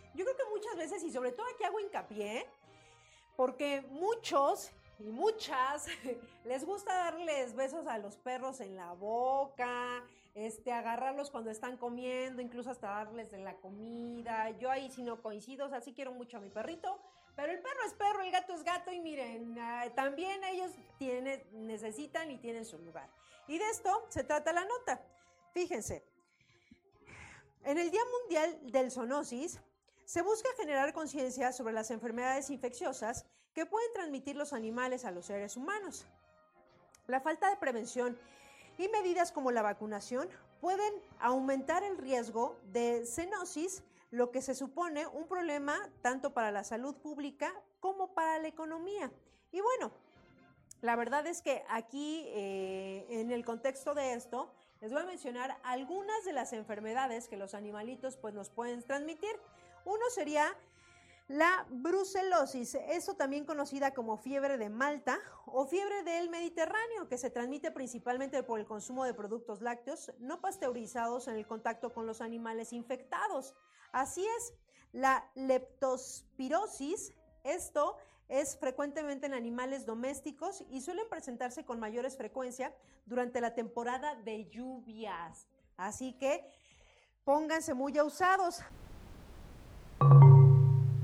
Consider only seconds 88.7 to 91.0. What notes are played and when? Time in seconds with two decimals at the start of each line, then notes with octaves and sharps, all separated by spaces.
90.01 C#3
90.12 C#3
90.22 A2